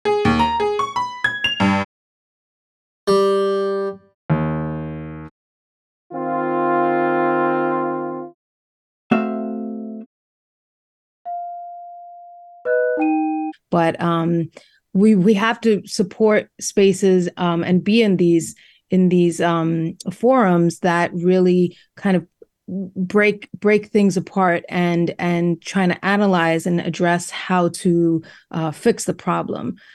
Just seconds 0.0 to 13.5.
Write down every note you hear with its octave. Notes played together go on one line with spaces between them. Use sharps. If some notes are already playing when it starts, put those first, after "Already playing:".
G#4
D#2
A#5
G#4
C#6
B5
G#6
F7
G2
G3
D#2
D#3 C4 F4
A3 C4 F#4 E5 F5
F5
B4 D#5 F#6
D#4 G5 D#7